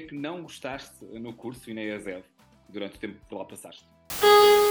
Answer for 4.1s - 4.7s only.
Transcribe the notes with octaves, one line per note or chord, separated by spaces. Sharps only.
G#4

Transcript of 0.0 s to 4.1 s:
que não gostaste no curso e na EASEV durante o tempo que lá passaste.